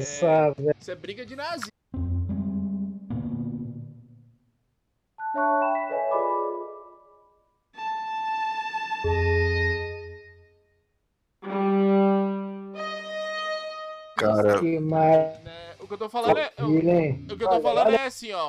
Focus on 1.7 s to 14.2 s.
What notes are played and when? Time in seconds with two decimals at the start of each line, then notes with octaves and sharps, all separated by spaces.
1.94 F2 C4
2.29 G3 G#3 C4
3.10 A#2 D3 A#3 B3
5.18 A5 F#6
5.34 D4 C#5 E5 A5 C#6 F#6
5.61 E5 G5 B5 E7
5.75 B6
5.89 A4 B4 C#5 D#5 E5 G#5
6.11 F4 G#4 D5 D#5 B5 D6
7.76 A5
9.04 F2 G#4 D#5
11.45 G3
12.76 D#5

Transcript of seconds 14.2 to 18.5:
Cara, Que maravilha, né? O que eu tô falando é. O, o que eu tô falando é assim, ó.